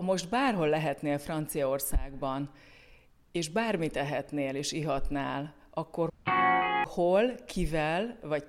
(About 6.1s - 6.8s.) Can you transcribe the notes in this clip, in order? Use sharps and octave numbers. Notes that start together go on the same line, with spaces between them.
F3 A#3 C#4 F#4
G#4